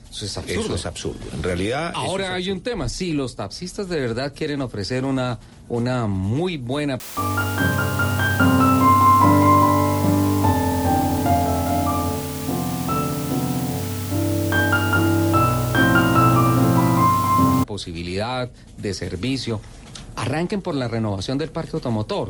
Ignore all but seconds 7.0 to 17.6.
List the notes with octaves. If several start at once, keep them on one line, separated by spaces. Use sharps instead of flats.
G1 D6
F6
F2 C3 G3 C4 G6
F6
G1 F6
G6
F2 C3 G3 C4 F6
E6
G1 C6
C6
G2 D3 G3 B5
C6
G1 B5
G2 D3 G3
F1 A5
E2 D3 G5
F1 F5
E5
E2 D3 F5
D6
D2
C3 F3 B3 F4
D2 E6
C3 F3 B3 F4
G1
G2 E3
G1 G6
F6
G2 E3 F6
B1 E6
A2 F3 C4 G6
F6
B1 E6
D6
A2 F3 C4
B5
G1 C6
C6
F2 C3 G3